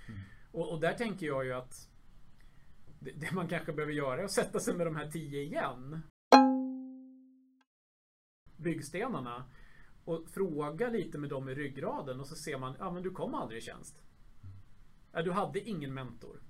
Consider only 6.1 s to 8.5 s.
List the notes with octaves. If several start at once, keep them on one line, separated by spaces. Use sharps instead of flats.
C4 G#5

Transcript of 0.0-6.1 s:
Mm. Och, och där tänker jag ju att det, det man kanske behöver göra är att sätta sig med de här tio igen,